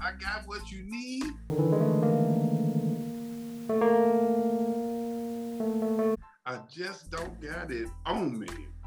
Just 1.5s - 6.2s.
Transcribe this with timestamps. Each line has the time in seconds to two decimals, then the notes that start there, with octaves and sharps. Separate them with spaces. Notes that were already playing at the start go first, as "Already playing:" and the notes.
Already playing: D3 D#3
1.59 E3
1.72 G#3
1.81 A3
2.03 A#3
3.69 A3
3.81 A#3
5.60 A3
5.82 A3
5.99 A3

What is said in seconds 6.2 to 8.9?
I just don't got it on me.